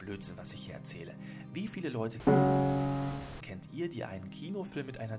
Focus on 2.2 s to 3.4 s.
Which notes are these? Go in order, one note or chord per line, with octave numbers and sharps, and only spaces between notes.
C#3 F#3 G#3